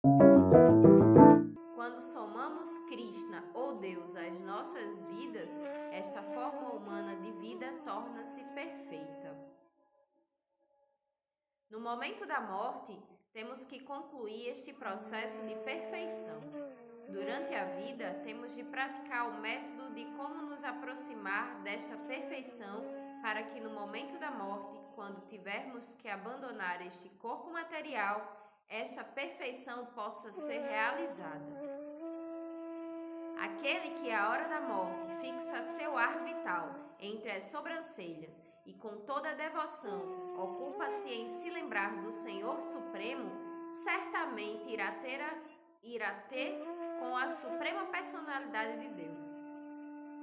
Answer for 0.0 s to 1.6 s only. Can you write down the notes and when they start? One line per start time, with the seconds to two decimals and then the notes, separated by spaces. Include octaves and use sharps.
0.04 C#3
0.20 G3 C#4 E4
0.36 F#2
0.52 E3 B3 E4
0.68 A2
0.84 E3 G3
1.00 A2
1.16 E3 A3 D4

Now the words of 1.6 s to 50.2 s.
Quando somamos Krishna ou Deus às nossas vidas, esta forma humana de vida torna-se perfeita. No momento da morte, temos que concluir este processo de perfeição. Durante a vida, temos de praticar o método de como nos aproximar desta perfeição para que no momento da morte, quando tivermos que abandonar este corpo material, esta perfeição possa ser realizada. Aquele que à hora da morte fixa seu ar vital entre as sobrancelhas e com toda devoção ocupa-se em se lembrar do Senhor Supremo, certamente irá ter, a, irá ter com a suprema personalidade de Deus.